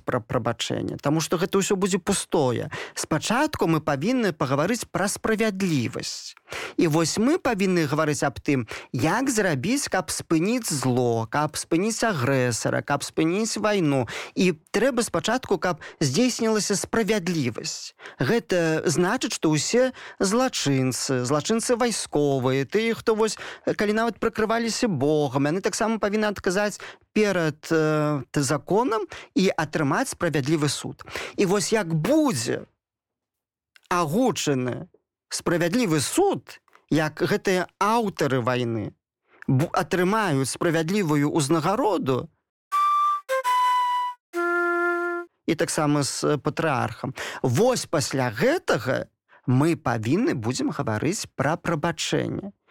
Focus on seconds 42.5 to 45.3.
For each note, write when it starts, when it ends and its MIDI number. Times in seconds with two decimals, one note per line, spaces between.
42.72 43.15 86
43.29 43.40 72
43.44 44.09 83
44.34 45.18 65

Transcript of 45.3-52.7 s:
і таксама з патрыархам. Восьось пасля гэтага мы павінны будзем гаварыць пра прабачэнне